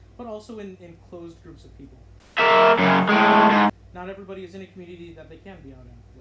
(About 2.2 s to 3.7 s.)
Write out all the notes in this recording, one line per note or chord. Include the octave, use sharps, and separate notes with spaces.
A#3 E5
F#2 C#3
A2 G#3
G#2